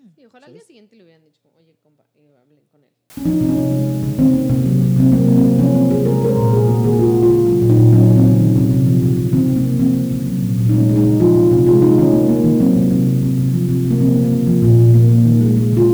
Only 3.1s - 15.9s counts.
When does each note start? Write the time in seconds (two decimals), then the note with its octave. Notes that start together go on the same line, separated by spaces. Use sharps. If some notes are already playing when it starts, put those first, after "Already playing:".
3.17 C#4
3.25 F3 D#4
3.41 C3
3.49 C#4
3.57 C3
3.71 G#3
3.87 G#3
4.03 C#3
4.19 D#3 C4
4.34 A#3
4.49 C3
4.66 F#3
4.81 C3
4.96 C3 C4
5.12 F#3 A#3
5.28 C3
5.36 C4
5.43 C3
5.59 F3 C#4
5.75 C3 C4
5.91 C3 G#4
6.05 G#3 A#4
6.21 G#3 A#4
6.29 C5
6.37 A#2
6.52 A#3 G#4
6.68 A#3 F#4
6.84 D#3 G#4
6.93 F#4
6.99 G#3 F4
7.14 G#3
7.22 F4
7.30 C#3
7.46 F#3 F4
7.62 A#2
7.70 D#4
7.77 A#2
7.93 F#3 C#4
8.08 C#3
8.16 C4
8.24 C#3
8.40 D#3
8.55 C3
8.71 C3
8.87 F3
9.02 C#3
9.17 C#3
9.33 D#3 C4
9.49 C3
9.56 A#3
9.63 C3
9.79 F3 C4
9.95 C#3
10.11 C#3
10.26 F#3
10.42 A#2
10.58 A#2
10.69 D#4
10.73 G#3 C#4
10.89 G#3
10.96 D#4
11.04 C#3
11.20 F3 F4
11.36 C3
11.51 C3
11.66 G#3 F4
11.82 G#3 D#4
11.98 D#3 C#4
12.13 A#3
12.29 A#3
12.44 D#3
12.60 F#3 C4
12.76 C3
12.91 C3
13.07 F#3
13.23 C3
13.38 C3
13.54 F3
13.69 C3
13.85 C3
13.91 A#3
14.00 F3 C4
14.16 C#3
14.24 A#3
14.31 C#3
14.47 F3
14.62 A#2
14.78 A#2
14.94 A#3
15.09 A#3
15.26 D#3
15.41 G#3
15.57 G#3
15.72 C#3 F4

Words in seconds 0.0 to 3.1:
Y ojalá al día siguiente le hubieran dicho como, oye, compa, y hablen con él,